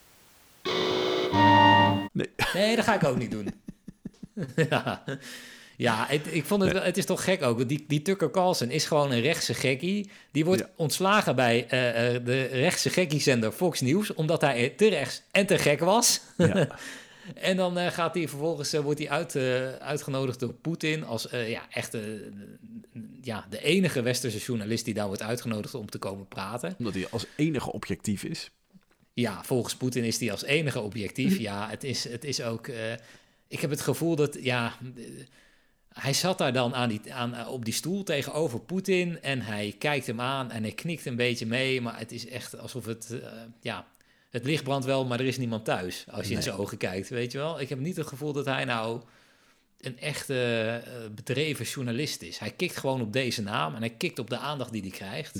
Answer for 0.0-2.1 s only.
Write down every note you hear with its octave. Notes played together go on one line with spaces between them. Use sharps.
F#4 A4 B4
G#2 G3 D4 A#5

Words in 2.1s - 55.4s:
Nee, nee dat ga ik ook niet doen. ja. Ja, het, ik vond het, het is toch gek ook. Die, die Tucker Carlson is gewoon een rechtse gekkie. Die wordt ontslagen bij uh, uh, de rechtse gekkiezender Fox News... omdat hij te rechts en te gek was. Ja. en dan uh, gaat hij vervolgens wordt hij uit, uitgenodigd door Poetin... als ja, echt ja, de enige westerse journalist die daar wordt uitgenodigd om te komen praten. Omdat hij als enige objectief is. Ja, volgens Poetin is hij als enige objectief. ja, het is, het is ook... ik heb het gevoel dat... Ja, hij zat daar dan aan die, aan, eh, op die stoel tegenover Poetin en hij kijkt hem aan en hij knikt een beetje mee, maar het is echt alsof het, uh, ja, het licht brandt wel, maar er is niemand thuis als je in zijn ogen kijkt, weet je wel. Ik heb niet het gevoel dat hij nou een echte uh, bedreven journalist is. Hij kikt gewoon op deze naam en hij kikt op de aandacht die hij krijgt.